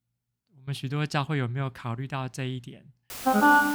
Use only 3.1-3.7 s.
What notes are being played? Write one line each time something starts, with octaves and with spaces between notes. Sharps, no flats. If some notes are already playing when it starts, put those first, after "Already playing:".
C4
G#3
D4